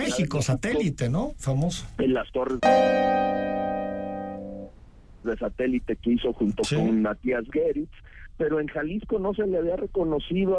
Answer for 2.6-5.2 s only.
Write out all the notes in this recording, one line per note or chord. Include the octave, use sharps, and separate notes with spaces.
G2 B3 C4 D#5 G5